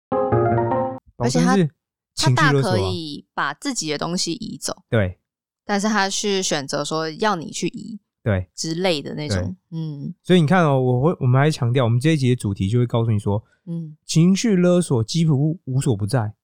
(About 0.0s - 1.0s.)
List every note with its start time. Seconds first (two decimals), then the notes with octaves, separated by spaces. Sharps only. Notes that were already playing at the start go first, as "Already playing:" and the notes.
0.12 C4 G#4
0.32 A#2 G#4
0.45 F5
0.52 A#2
0.58 A#5
0.71 C4 A#5